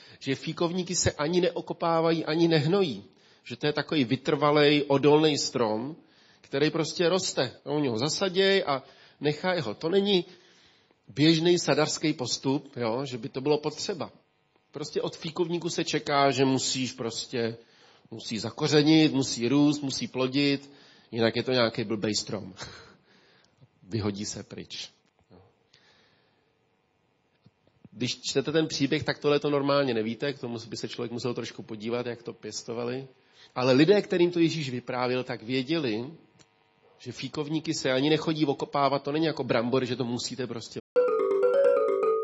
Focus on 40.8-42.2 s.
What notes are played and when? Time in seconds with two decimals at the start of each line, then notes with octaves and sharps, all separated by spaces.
40.96 B4
41.08 A4
41.19 G4
41.31 G4
41.43 B4
41.54 C#5
41.64 B4
41.77 A4
41.88 G4
42.03 A4